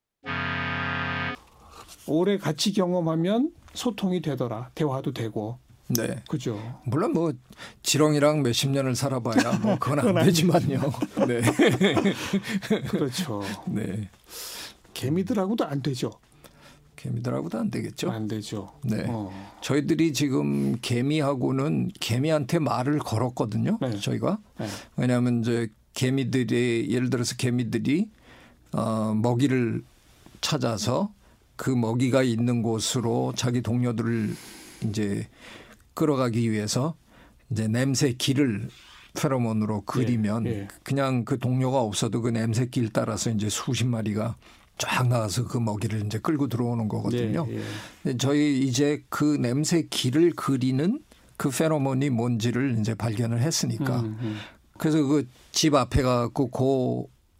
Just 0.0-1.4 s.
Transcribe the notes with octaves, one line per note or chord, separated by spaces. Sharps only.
F#2 C#3 F3 B3